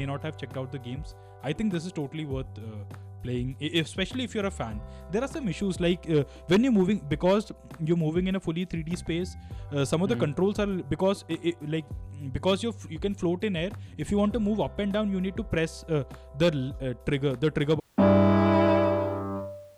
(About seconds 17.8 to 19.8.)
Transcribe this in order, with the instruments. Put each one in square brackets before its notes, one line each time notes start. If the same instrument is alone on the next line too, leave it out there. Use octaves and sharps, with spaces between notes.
[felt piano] G2 [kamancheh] G#3 E4